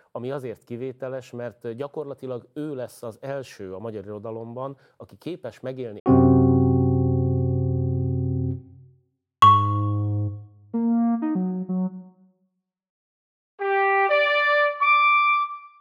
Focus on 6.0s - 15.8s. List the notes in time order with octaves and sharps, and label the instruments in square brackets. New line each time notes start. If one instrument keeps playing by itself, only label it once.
[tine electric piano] F#2 C3 C4 F#4
[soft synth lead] G#2 [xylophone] C#6
[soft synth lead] A#3
D#4
F#3
F#3
[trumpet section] G4
D5
D6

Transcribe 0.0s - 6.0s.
ami azért kivételes, mert gyakorlatilag ő lesz az első a magyar irodalomban, aki képes megélni